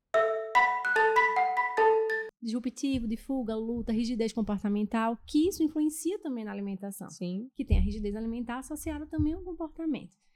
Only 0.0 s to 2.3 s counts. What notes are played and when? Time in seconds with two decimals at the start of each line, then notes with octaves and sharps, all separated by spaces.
0.14 A4 E5 E6
0.55 F#5 B5 B6
0.85 F#6
0.96 A4 A5 A6
1.16 B5 B6
1.36 F#5
1.57 B5 B6
1.77 A4 A5 A6
2.10 A6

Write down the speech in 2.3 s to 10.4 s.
disruptivo, de fuga, luta, rigidez comportamental, que isso influencia também na alimentação. Sim. Que tem a rigidez alimentar associada também ao comportamento.